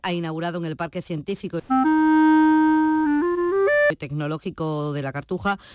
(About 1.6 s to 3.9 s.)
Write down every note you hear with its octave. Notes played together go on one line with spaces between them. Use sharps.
C4
D#4
D4
F4
F4
G4
D5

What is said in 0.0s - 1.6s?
ha inaugurado en el Parque Científico